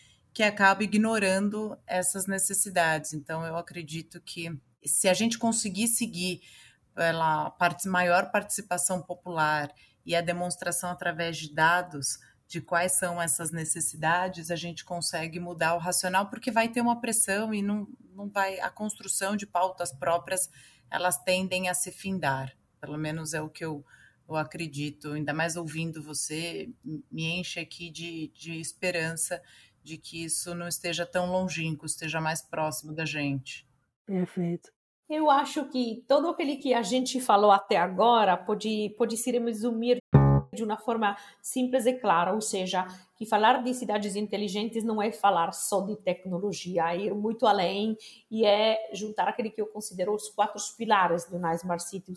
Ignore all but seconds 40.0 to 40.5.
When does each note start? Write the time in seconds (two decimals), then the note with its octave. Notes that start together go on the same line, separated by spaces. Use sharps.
40.14 C#2